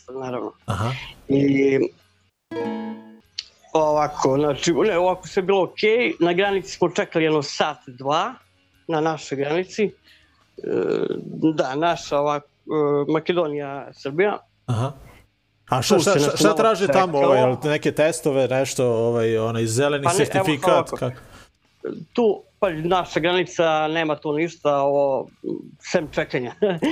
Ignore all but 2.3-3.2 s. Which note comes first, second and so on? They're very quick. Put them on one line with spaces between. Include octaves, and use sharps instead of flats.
E4 A#4 C#4 A3